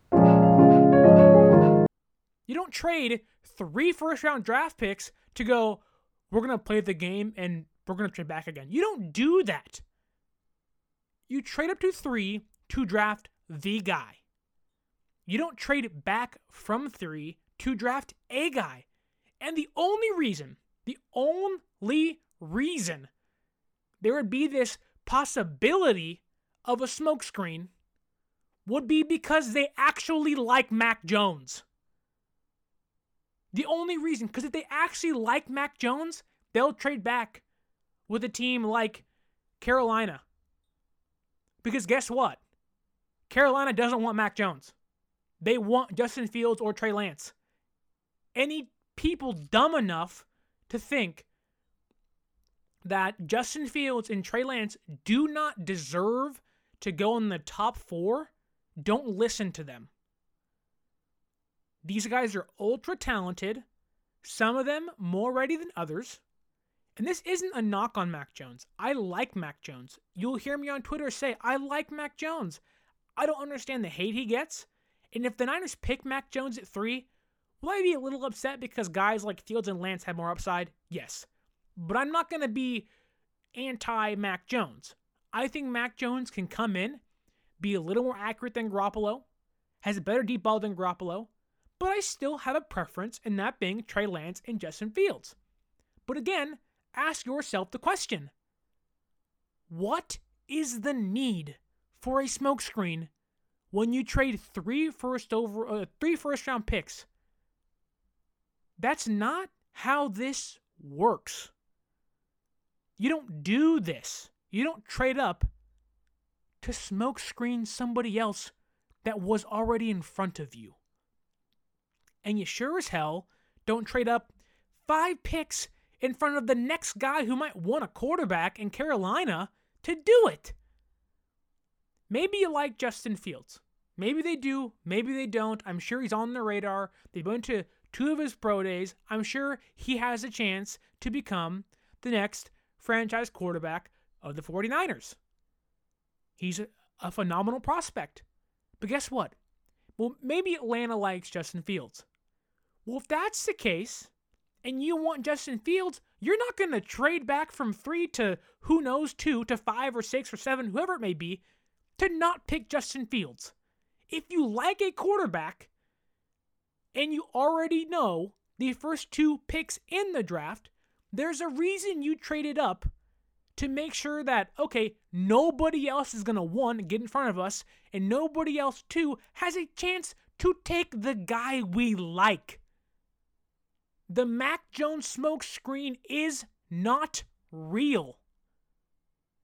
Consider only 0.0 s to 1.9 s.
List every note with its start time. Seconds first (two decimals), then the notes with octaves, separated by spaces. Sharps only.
0.12 A#2 F3 G#3 C#4 F4 F5
0.42 F5
0.57 C#3 G#3 F4 F5
0.92 C#5
1.04 G#2 F3 C#4 D#5
1.19 C#5
1.34 G#4
1.49 D#3 G#3 F4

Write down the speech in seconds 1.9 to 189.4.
You don't trade three first round draft picks to go, we're going to play the game and we're going to trade back again. You don't do that. You trade up to three to draft the guy. You don't trade back from three to draft a guy. And the only reason, the only reason there would be this possibility of a smokescreen would be because they actually like Mac Jones. The only reason, because if they actually like Mac Jones, they'll trade back with a team like Carolina. Because guess what? Carolina doesn't want Mac Jones. They want Justin Fields or Trey Lance. Any people dumb enough to think that Justin Fields and Trey Lance do not deserve to go in the top four, don't listen to them. These guys are ultra talented, some of them more ready than others. And this isn't a knock on Mac Jones. I like Mac Jones. You'll hear me on Twitter say, I like Mac Jones. I don't understand the hate he gets. And if the Niners pick Mac Jones at three, will I be a little upset because guys like Fields and Lance have more upside? Yes. But I'm not going to be anti Mac Jones. I think Mac Jones can come in, be a little more accurate than Garoppolo, has a better deep ball than Garoppolo, but I still have a preference in that being Trey Lance and Justin Fields. But again, ask yourself the question What is the need for a smokescreen when you trade three first over uh, three first round picks? That's not how this works. You don't do this. You don't trade up to smokescreen somebody else that was already in front of you. And you sure as hell don't trade up five picks in front of the next guy who might want a quarterback in Carolina to do it. Maybe you like Justin Fields. Maybe they do, maybe they don't. I'm sure he's on the radar. They went to two of his pro days. I'm sure he has a chance to become the next franchise quarterback of the 49ers. He's a, phenomenal prospect. But guess what? Well, maybe Atlanta likes Justin Fields. Well, if that's the case, and you want Justin Fields, you're not going to trade back from three to who knows two to five or six or seven, whoever it may be, to not pick Justin Fields. If you like a quarterback and you already know the first two picks in the draft, there's a reason you traded up to make sure that, okay, nobody else is going to, one, get in front of us, and nobody else, two, has a chance to take the guy we like. The Mac Jones smoke screen is not real.